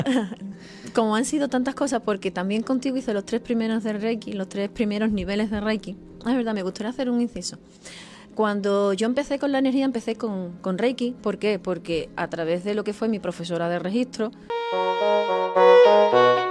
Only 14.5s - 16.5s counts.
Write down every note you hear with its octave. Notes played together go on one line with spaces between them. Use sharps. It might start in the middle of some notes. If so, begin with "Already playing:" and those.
Already playing: A#4
F#3
G#3
F#3
F#3 B4
G#3 A#4
B2 F#4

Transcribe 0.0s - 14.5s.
Como han sido tantas cosas, porque también contigo hice los tres primeros de Reiki, los tres primeros niveles de Reiki. Es verdad, me gustaría hacer un inciso. Cuando yo empecé con la energía, empecé con, Reiki. ¿Por qué? Porque a través de lo que fue mi profesora de registro,